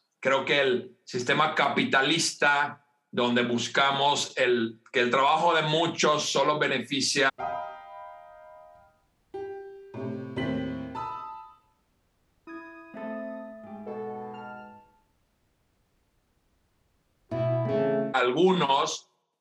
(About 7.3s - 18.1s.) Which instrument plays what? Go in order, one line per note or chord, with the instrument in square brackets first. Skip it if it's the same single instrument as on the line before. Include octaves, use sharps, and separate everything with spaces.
[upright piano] D#5 F5 G5 A#5 B5 D#6
[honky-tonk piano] G4
A2 C3
D#2 A2 C4 C5 B6 F#7
A5 B5 D#6 E6
[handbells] E4 G#6 [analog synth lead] D#6
[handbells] A3 E5 A6 [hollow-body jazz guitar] C4 A4
[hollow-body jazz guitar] G#2 G4
[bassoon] B2 [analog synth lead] A4
[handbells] A5 [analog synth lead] F6
[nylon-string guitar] B2 [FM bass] E4 [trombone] F#4 [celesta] E5
[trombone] C#3 [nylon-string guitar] E3 C4 [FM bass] A3 [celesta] E5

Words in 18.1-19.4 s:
a algunos,